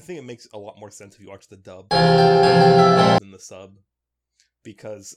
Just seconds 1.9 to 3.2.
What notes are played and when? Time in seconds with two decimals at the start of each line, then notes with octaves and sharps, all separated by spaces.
1.91 E2 C3 F3 G#5
2.18 G5
2.43 F3 G#5
2.46 E2 C3
2.61 G5
2.78 E5
2.96 A#2 F3 G#3 C4